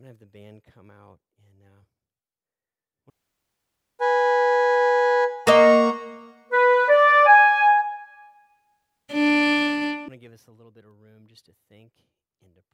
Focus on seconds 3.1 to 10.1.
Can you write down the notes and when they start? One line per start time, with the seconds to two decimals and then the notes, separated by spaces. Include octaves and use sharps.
4.01 B4 G#5
5.47 A#3 D#5 F#5 A#5 C#6
6.52 B4
6.89 D5
7.26 G#5
9.14 D4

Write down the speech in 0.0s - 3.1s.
going to have the band come out, and uh, I